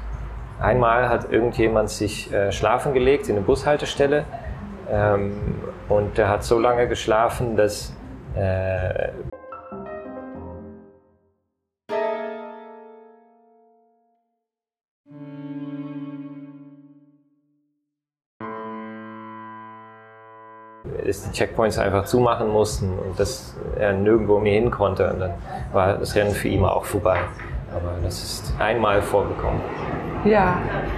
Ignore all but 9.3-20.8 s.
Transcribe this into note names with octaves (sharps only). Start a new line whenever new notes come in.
C5
E6
C2
D#5
C4
C5
F1
A#3 G#4 A4 D#5 E5
D3 C#4
A2 C6